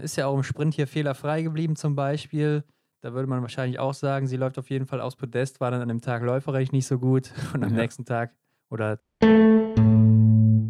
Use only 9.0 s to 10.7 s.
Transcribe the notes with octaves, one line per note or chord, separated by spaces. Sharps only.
A3
A2